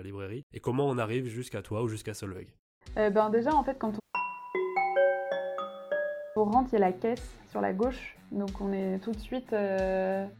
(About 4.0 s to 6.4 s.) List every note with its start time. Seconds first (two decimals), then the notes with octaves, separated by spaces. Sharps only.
4.15 B5
4.55 F#4
4.76 G5
4.96 C#5
5.32 D#5
5.58 D#6
5.92 D5